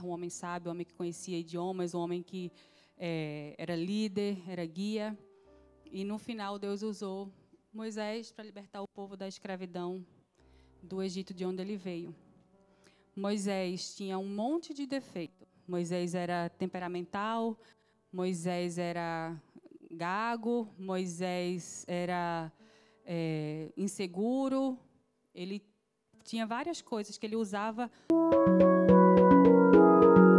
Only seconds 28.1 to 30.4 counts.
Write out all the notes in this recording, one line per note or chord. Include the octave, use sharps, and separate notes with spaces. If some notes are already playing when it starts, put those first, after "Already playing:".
Already playing: E4
C#5
F#3
C#5
F#3 B4
B4
C#4
A#4
E4 G#4
A#4
F#3